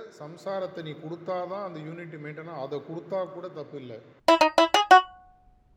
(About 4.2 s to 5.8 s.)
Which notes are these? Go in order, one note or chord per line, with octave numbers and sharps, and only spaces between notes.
E4
D#4
E4
G#4
F#4